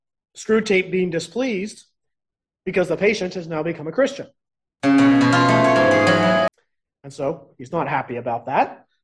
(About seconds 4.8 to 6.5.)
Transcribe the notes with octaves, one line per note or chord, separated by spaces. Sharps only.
C#3
B2
B2
F4
A3
C#5
G#2
G#4
F#3
E4